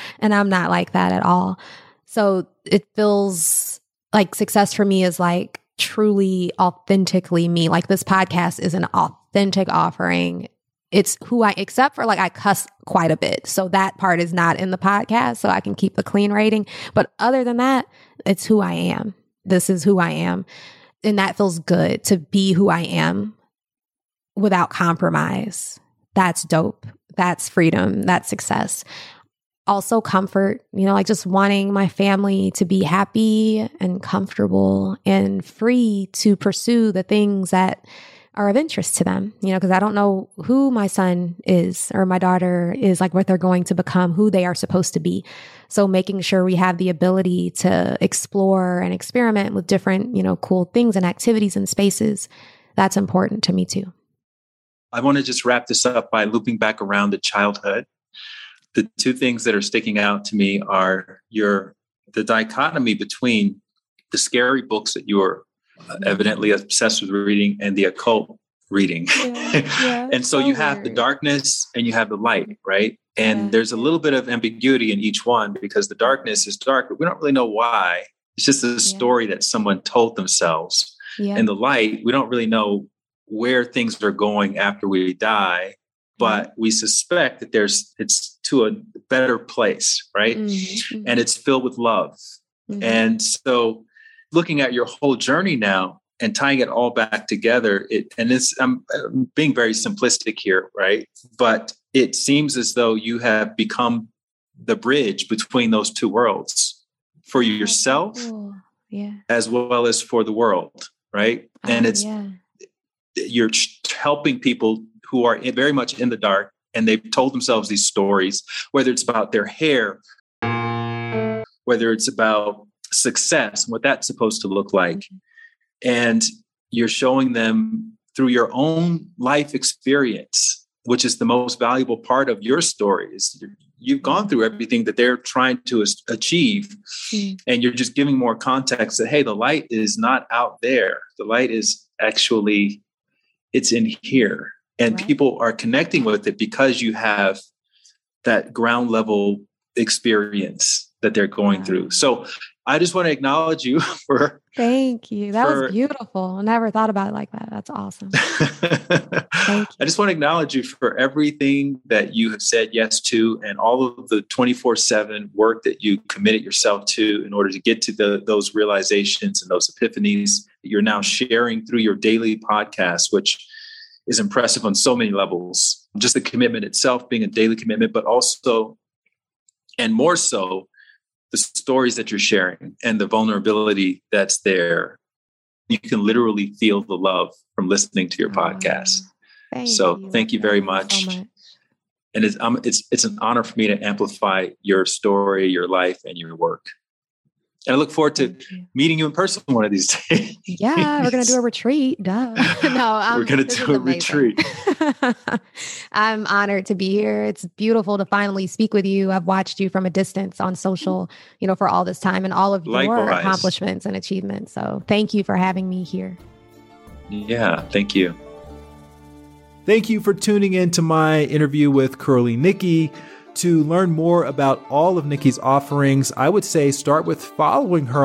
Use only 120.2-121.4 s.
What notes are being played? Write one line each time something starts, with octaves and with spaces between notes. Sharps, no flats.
A#2
A3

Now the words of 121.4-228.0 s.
whether it's about success, what that's supposed to look like. Mm-hmm. And you're showing them through your own life experience, which is the most valuable part of your story. Is you've gone through everything that they're trying to achieve, mm-hmm. and you're just giving more context that hey, the light is not out there. The light is actually it's in here, and right. people are connecting with it because you have that ground level experience that they're going through. So I just want to acknowledge you for. Thank you. That for, was beautiful. I never thought about it like that. That's awesome. Thank you. I just want to acknowledge you for everything that you have said yes to and all of the 24 7 work that you committed yourself to in order to get to the, those realizations and those epiphanies that you're now sharing through your daily podcast, which is impressive on so many levels. Just the commitment itself being a daily commitment, but also, and more so, the stories that you're sharing and the vulnerability that's there. You can literally feel the love from listening to your podcast. Thank so you. thank you very much. So much. And it's, um, it's, it's an honor for me to amplify your story, your life, and your work. And I look forward to meeting you in person one of these days. Yeah, we're going to do a retreat. Duh. no, um, we're going to do a retreat. I'm honored to be here. It's beautiful to finally speak with you. I've watched you from a distance on social, you know, for all this time and all of Likewise. your accomplishments and achievements. So thank you for having me here. Yeah, thank you. Thank you for tuning in to my interview with Curly Nikki. To learn more about all of Nikki's offerings, I would say start with following her